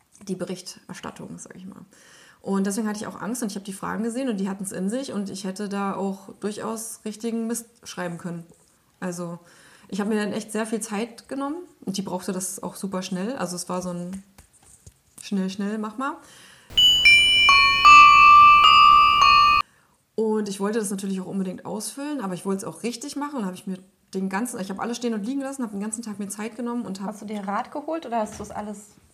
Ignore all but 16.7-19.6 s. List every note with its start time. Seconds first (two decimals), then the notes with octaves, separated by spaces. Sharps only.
16.78 F#7
17.05 D7
17.49 C#6
17.85 D6
18.64 D#6
19.22 C#6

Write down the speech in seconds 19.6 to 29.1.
Und ich wollte das natürlich auch unbedingt ausfüllen, aber ich wollte es auch richtig machen und habe ich mir den ganzen, ich habe alles stehen und liegen lassen, habe den ganzen Tag mir Zeit genommen und habe Hast du dir Rat geholt oder hast du es alles?